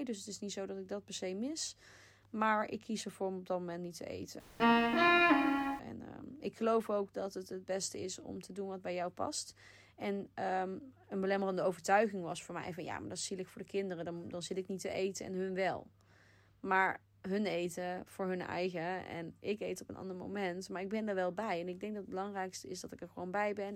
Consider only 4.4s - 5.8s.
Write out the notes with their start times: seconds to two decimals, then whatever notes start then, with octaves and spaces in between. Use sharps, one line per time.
4.60 A#3
4.96 F4
5.31 C#4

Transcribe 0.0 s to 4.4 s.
Dus het is niet zo dat ik dat per se mis. Maar ik kies ervoor om op dat moment niet te eten.